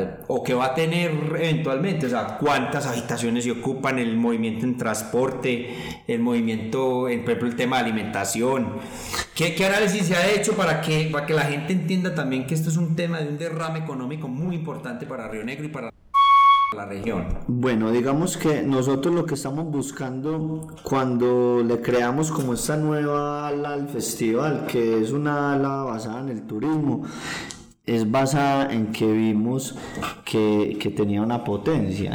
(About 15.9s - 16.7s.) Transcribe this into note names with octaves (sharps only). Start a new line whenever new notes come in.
C#6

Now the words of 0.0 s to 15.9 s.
o que va a tener eventualmente? O sea, ¿cuántas habitaciones se ocupan, el movimiento en transporte, el movimiento, en, por el tema de alimentación? ¿Qué, ¿Qué, análisis se ha hecho para que, para que la gente entienda también que esto es un tema de un derrame económico muy importante para Río Negro y para